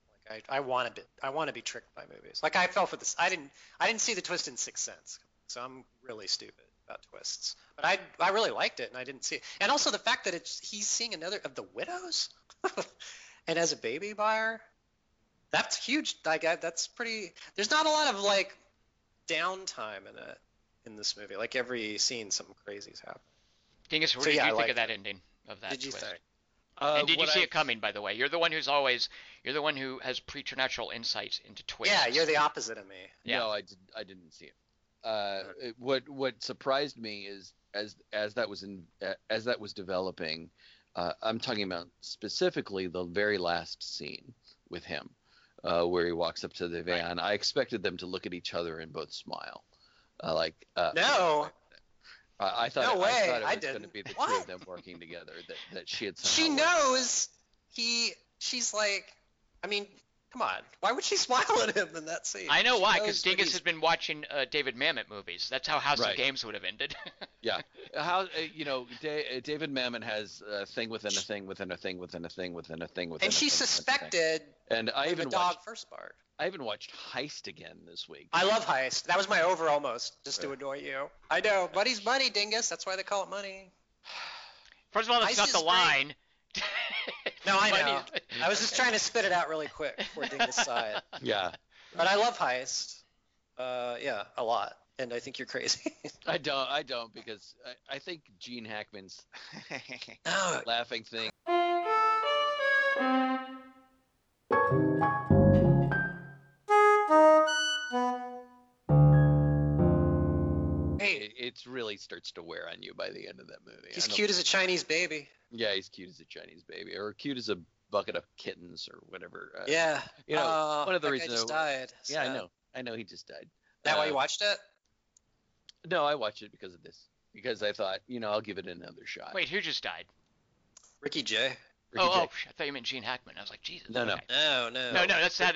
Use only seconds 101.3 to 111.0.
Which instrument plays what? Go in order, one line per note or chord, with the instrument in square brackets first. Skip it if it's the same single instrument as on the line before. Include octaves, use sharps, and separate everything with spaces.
[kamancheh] F4
A4
D5
C#5
C4
[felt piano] A#4 B4 C#5 A5 C#6 G#6
C3 D#3
G#5 C#6 G#6
G1 D#2 G#2
C#3 F3
G6
[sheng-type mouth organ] G#4
D#4
F#6
B3
[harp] D2
G#6
F2